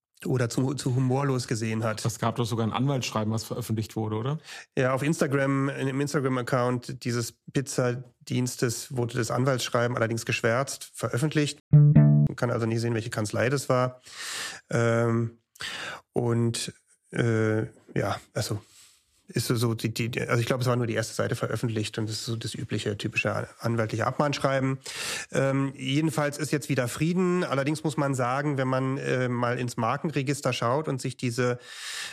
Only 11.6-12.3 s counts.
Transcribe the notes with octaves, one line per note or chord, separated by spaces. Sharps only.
D3
D3 A3